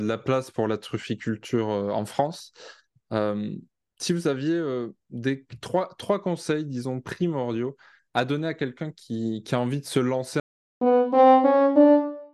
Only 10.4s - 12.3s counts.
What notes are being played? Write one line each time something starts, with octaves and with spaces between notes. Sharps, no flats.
B3
C4
C#4
D4